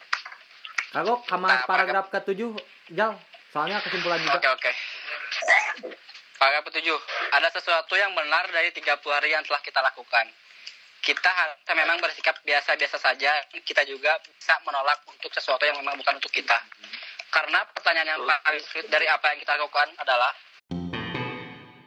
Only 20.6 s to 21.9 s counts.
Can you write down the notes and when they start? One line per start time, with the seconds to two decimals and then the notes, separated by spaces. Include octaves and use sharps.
20.71 F2
20.93 A2
21.14 B2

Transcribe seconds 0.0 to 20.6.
Kagok sama Nah, paragraf ke-7 Jal. Soalnya kesimpulan juga. Oke oke. Paragraf ketujuh. Ada sesuatu yang benar dari 30 hari yang telah kita lakukan. Kita harusnya memang bersikap biasa-biasa saja. Kita juga bisa menolak untuk sesuatu yang memang bukan untuk kita. Karena pertanyaan yang paling sulit dari apa yang kita lakukan adalah